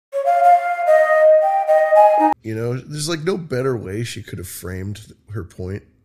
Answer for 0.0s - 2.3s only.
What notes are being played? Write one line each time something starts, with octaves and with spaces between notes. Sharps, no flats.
C#5
F5
F5
D#5
G5
D#5
G#5
D#4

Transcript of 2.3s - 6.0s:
You know, there's like no better way she could have framed her point